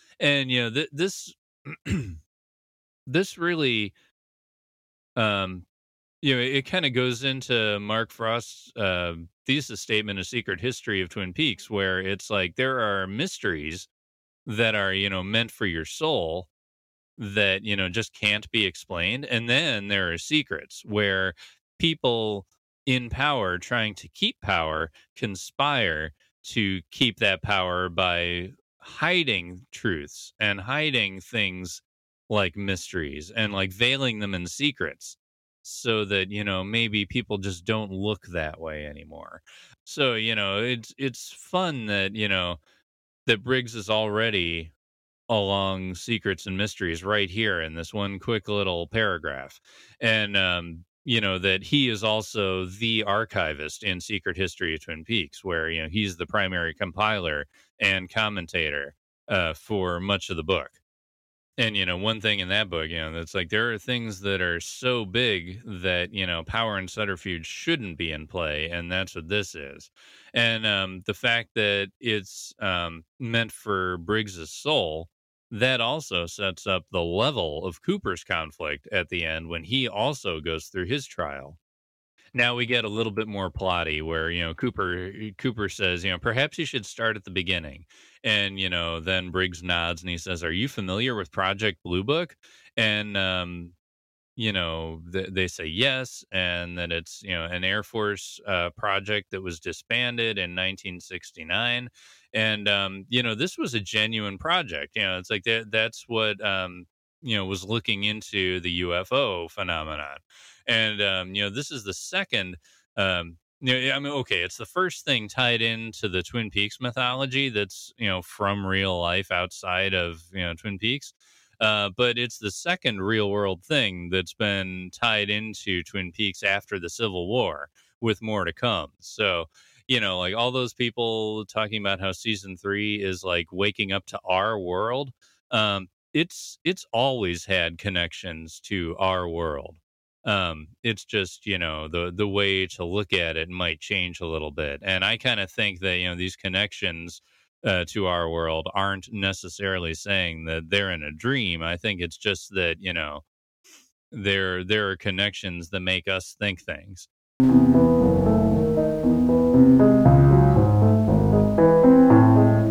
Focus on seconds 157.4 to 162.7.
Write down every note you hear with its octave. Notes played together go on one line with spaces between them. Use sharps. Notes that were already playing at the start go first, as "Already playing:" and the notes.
Already playing: C3
E2
E3
F#1
A3
D#3
D#4
E2
E3
C3
G#3
C#2
F#3
G#2
A3
G#1
G#3
E3
C4
A2
G#3